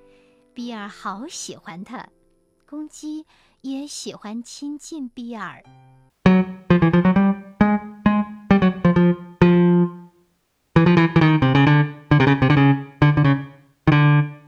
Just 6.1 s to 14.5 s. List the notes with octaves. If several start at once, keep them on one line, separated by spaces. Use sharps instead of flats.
F#3
F3
E3
F3
F#3
G3
G#3
G#3
G3
F#3
F3
F3
F3
E3
F3
E3
E3
D#3
C3
C#3
D3
D3
C3
C#3
C3
D3
C#3
D3
D3
C#3
D#3
D3